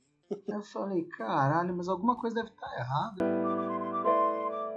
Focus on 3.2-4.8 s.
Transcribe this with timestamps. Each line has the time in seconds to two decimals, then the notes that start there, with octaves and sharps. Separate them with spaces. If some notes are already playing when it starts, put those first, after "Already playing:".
Already playing: A2 G3 B3 E4 B4
3.45 D6
3.57 D6
3.68 C6
3.80 C6
3.92 D6
4.04 A3 E4 B4 D5 C6
4.50 D6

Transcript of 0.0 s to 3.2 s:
Eu falei, caralho, mas alguma coisa deve estar errada.